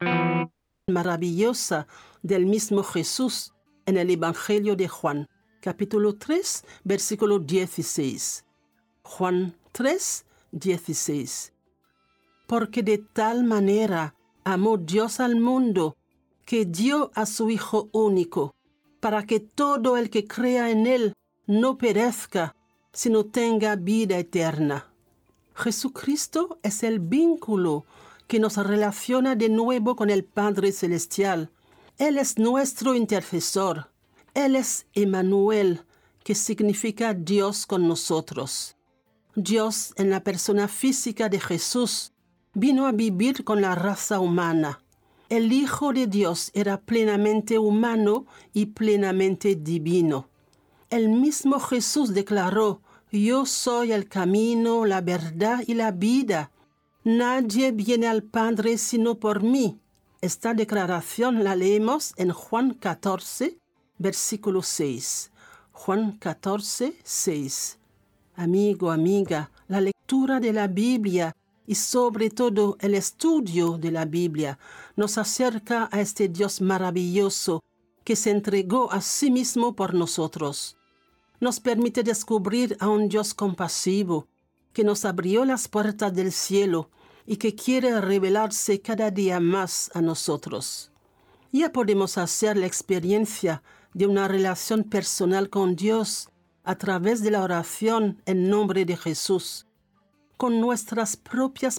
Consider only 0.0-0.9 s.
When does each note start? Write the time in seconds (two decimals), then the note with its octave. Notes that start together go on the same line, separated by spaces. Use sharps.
0.01 F3
0.06 B3
0.11 E3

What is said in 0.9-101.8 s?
maravillosa del mismo Jesús en el Evangelio de Juan, capítulo 3, versículo 16. Juan 3, 16. Porque de tal manera amó Dios al mundo que dio a su Hijo único, para que todo el que crea en Él no perezca, sino tenga vida eterna. Jesucristo es el vínculo que nos relaciona de nuevo con el Padre Celestial. Él es nuestro intercesor. Él es Emmanuel, que significa Dios con nosotros. Dios en la persona física de Jesús vino a vivir con la raza humana. El Hijo de Dios era plenamente humano y plenamente divino. El mismo Jesús declaró, Yo soy el camino, la verdad y la vida. Nadie viene al Padre sino por mí. Esta declaración la leemos en Juan 14, versículo 6. Juan 14, 6. Amigo, amiga, la lectura de la Biblia y sobre todo el estudio de la Biblia nos acerca a este Dios maravilloso que se entregó a sí mismo por nosotros. Nos permite descubrir a un Dios compasivo que nos abrió las puertas del cielo y que quiere revelarse cada día más a nosotros. Ya podemos hacer la experiencia de una relación personal con Dios a través de la oración en nombre de Jesús con nuestras propias